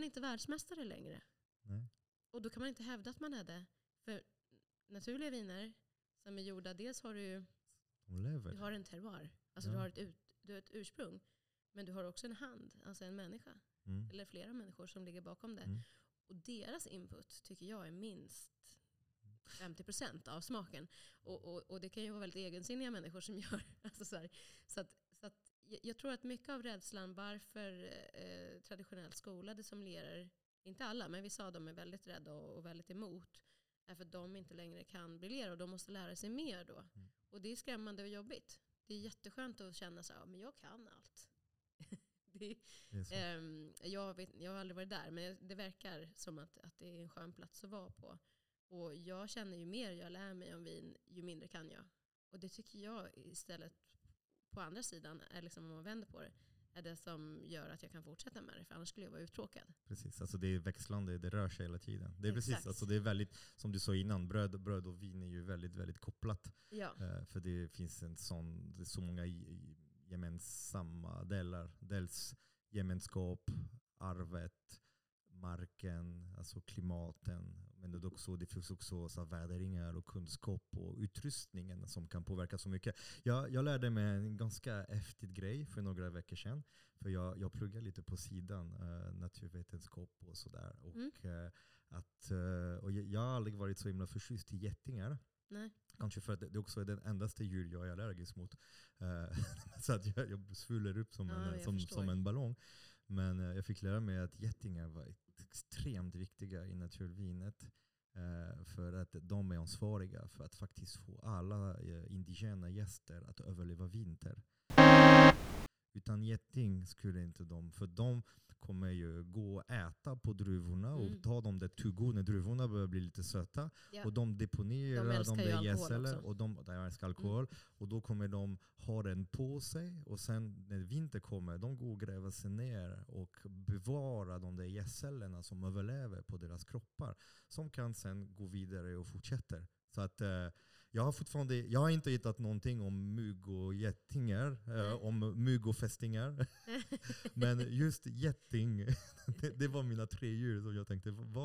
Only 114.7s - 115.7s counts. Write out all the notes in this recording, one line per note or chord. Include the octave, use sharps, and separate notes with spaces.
D#3 C4 C#4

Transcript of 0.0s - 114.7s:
inte världsmästare längre. Nej. Och då kan man inte hävda att man är det. För naturliga viner som är gjorda, dels har du ju du har en terroir. Alltså Ja. du, har ett ut, du har ett ursprung. Men du har också en hand, alltså en människa. Mm. Eller flera människor som ligger bakom det. Mm. Och deras input tycker jag är minst 50% av smaken. Och, och, och det kan ju vara väldigt egensinniga människor som gör. Alltså så här, så att, så att jag, tror att mycket av rädslan varför eh, traditionellt skolade sommelier, inte alla, men vissa av dem är väldigt rädda och, väldigt emot, är för att de inte längre kan briljera och de måste lära sig mer då. Mm. Och det är skrämmande och jobbigt. Det är jätteskönt att känna så här, "Ja, men jag kan allt. det Det. Ehm, jag, vet, jag har aldrig varit där, men det verkar som att, att det är en skön plats att vara på. Och jag känner ju mer jag lär mig om vin, ju mindre kan jag. Och det tycker jag istället, på andra sidan, är liksom om man vänder på det, är det som gör att jag kan fortsätta med det. För annars skulle jag vara uttråkad. Precis, alltså det är växlande, det rör sig hela tiden. Det är precis, Exakt. alltså det är väldigt, som du sa innan, bröd, bröd och vin är ju väldigt, väldigt kopplat. Ja, Eh, för det finns en sån, det är så många gemensamma delar. Dels gemenskap, arvet, marken, alltså klimaten. Men det, också, det finns också så värderingar och kunskap och utrustningen som kan påverka så mycket. Jag, jag lärde mig en ganska häftig grej för några veckor sedan. För jag, jag pluggar lite på sidan, eh, naturvetenskap och sådär. Och, Mm. eh, att, eh, och jag, jag har aldrig varit så himla förtjust i getingar. nej. Kanske för att det också är den endaste djur jag är allergisk mot. Eh, så att jag, jag svuller upp som, Ja, en, som, som en ballong. Men eh, jag fick lära mig att getingar var extremt viktiga i naturvinet. Eh, för att de är ansvariga för att faktiskt få alla eh, indigena gäster att överleva vinter.